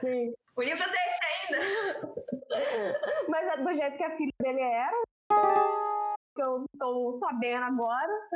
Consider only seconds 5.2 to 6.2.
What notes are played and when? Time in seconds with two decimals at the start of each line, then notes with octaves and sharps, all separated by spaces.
5.30 G#4
5.37 D#5
5.43 G4
5.49 A5
5.56 G#4